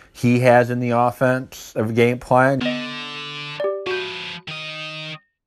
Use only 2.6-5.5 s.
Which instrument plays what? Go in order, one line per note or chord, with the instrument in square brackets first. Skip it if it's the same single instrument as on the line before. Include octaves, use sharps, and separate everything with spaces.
[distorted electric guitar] D3 [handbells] B3 D#5
[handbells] G4 D5
[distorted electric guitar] F3 B4 [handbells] F#4 G6
[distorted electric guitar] D#3 D#5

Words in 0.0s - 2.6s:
he has in the offense of game plan.